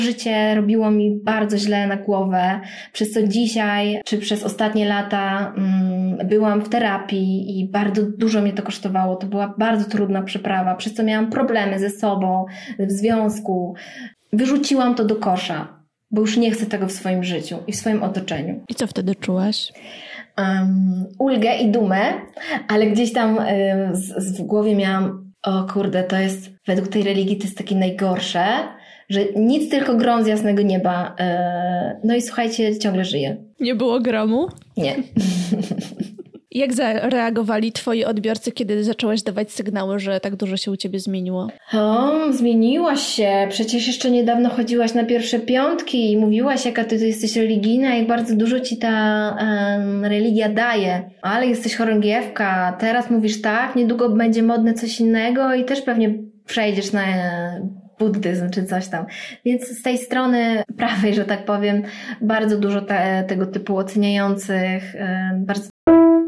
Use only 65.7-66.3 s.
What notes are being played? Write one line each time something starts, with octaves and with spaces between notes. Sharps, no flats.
E4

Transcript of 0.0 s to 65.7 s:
życie robiło mi bardzo źle na głowę, przez co dzisiaj, czy przez ostatnie lata mm, byłam w terapii i bardzo dużo mnie to kosztowało. To była bardzo trudna przeprawa, przez co miałam problemy ze sobą, w związku. Wyrzuciłam to do kosza, bo już nie chcę tego w swoim życiu i w swoim otoczeniu. I co wtedy czułaś? Um, ulgę i dumę, ale gdzieś tam um, z, z, w głowie miałam, o kurde, to jest, według tej religii to jest takie najgorsze, że nic tylko grom z jasnego nieba. E, no i słuchajcie, ciągle żyję. Nie było gromu? Nie. Jak zareagowali twoi odbiorcy, kiedy zaczęłaś dawać sygnały, że tak dużo się u ciebie zmieniło? O, zmieniłaś się. Przecież jeszcze niedawno chodziłaś na pierwsze piątki i mówiłaś, jaka ty, ty jesteś religijna, jak bardzo dużo ci ta um, religia daje. Ale jesteś chorągiewka, teraz mówisz tak, niedługo będzie modne coś innego i też pewnie przejdziesz na buddyzm czy coś tam. Więc z tej strony prawej, że tak powiem, bardzo dużo te, tego typu oceniających, bardzo